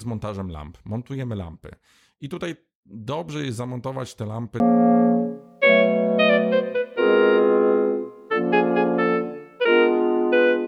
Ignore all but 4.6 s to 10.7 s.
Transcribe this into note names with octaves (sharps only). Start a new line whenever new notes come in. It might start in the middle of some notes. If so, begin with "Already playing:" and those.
Already playing: C#3 F3 A#3
B2 F#3 A3 C#5
D#5
D5
C5
B4
B2 G#3 C4 F4 G#4 A#4
D3 F3 A#3 C#4 F4 A4
G#4
G#4
A4
B4
G#3 B3 D4 F4 A#4
B4